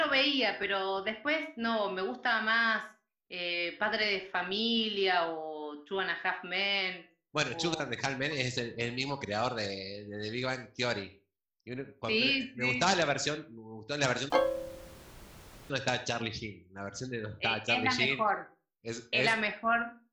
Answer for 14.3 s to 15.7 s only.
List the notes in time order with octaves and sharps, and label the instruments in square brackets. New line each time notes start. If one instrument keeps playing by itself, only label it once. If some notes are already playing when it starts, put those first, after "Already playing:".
[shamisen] E4 C5 C#5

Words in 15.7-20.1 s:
donde estaba Charlie Sheen. La versión de donde estaba Es, es Charlie la Sheen. mejor, Es, es es- la mejor,